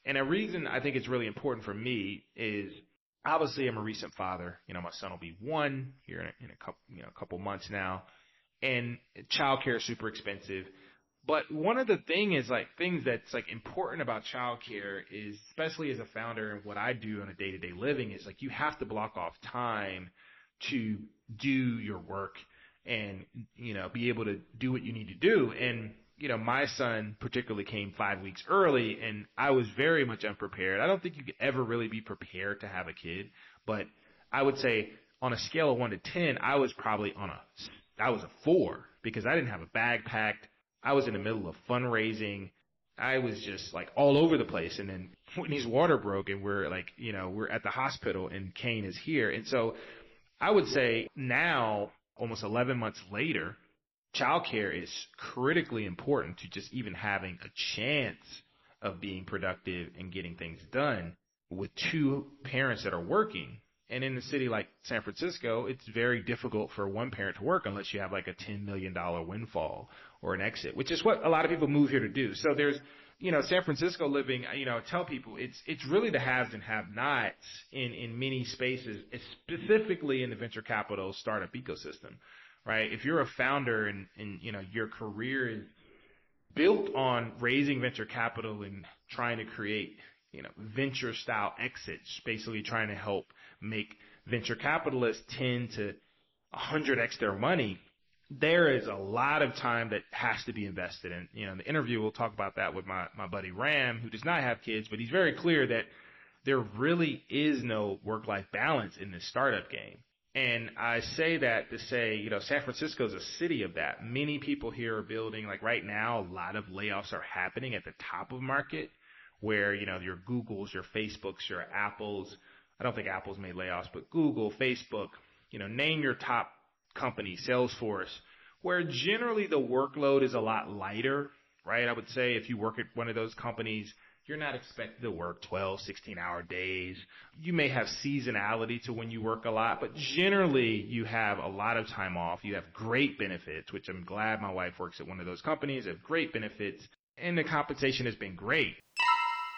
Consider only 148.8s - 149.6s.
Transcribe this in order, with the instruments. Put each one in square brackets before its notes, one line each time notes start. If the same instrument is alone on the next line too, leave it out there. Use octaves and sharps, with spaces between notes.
[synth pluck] E7
B5
A#5
C7
E6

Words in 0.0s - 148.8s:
And a reason I think it's really important for me is obviously I'm a recent father. You know, my son will be one here in a, in a couple, you know, a couple months now. And childcare is super expensive. But one of the thing is like things that's like important about childcare is especially as a founder and what I do on a day to day living is like you have to block off time to do your work and you know be able to do what you need to do and you know, my son particularly came five weeks early and I was very much unprepared. I don't think you could ever really be prepared to have a kid, but I would say on a scale of one to 10, I was probably on a, I was a four because I didn't have a bag packed. I was in the middle of fundraising. I was just like all over the place. And then Whitney's water broke and we're like, you know, we're at the hospital and Kane is here. And so I would say now, almost 11 months later, childcare is critically important to just even having a chance of being productive and getting things done with two parents that are working. And in a city like San Francisco, it's very difficult for one parent to work unless you have like a $10 million windfall or an exit, which is what a lot of people move here to do. So there's, you know, San Francisco living, you know, tell people it's, it's really the haves and have nots in, in many spaces, specifically in the venture capital startup ecosystem right? If you're a founder and, and you know your career is built on raising venture capital and trying to create you know venture style exits, basically trying to help make venture capitalists 10 to 100x their money. There is a lot of time that has to be invested in. You know, in the interview we'll talk about that with my, my buddy Ram, who does not have kids, but he's very clear that there really is no work-life balance in this startup game. And I say that to say, you know, San Francisco is a city of that. Many people here are building, like right now, a lot of layoffs are happening at the top of market where, you know, your Googles, your Facebooks, your Apples. I don't think Apple's made layoffs, but Google, Facebook, you know, name your top company, Salesforce, where generally the workload is a lot lighter, right? I would say if you work at one of those companies, you're not expected to work 12, 16 hour days. You may have seasonality to when you work a lot, but generally you have a lot of time off. You have great benefits, which I'm glad my wife works at one of those companies, have great benefits. And the compensation has been great.